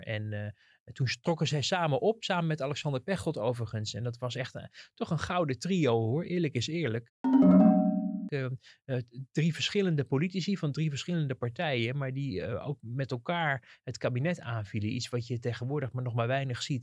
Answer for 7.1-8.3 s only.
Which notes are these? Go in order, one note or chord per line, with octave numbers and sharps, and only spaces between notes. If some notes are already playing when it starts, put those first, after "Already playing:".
C4
C#4
F#3
G3
A3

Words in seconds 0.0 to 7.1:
En toen trokken zij samen op, samen met Alexander Pechtold overigens. En dat was echt een, toch een gouden trio hoor, eerlijk is eerlijk.